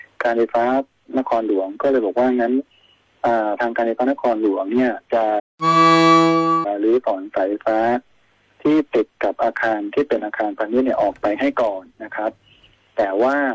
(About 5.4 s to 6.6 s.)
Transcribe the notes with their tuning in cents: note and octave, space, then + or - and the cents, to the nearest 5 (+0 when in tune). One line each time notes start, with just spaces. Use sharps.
E3 +0 D6 -40